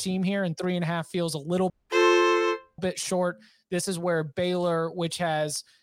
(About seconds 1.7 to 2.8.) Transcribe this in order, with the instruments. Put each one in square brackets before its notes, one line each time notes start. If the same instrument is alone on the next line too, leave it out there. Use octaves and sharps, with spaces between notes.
[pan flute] F4 [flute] A4 [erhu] C5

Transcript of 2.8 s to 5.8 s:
bit short. This is where Baylor, which has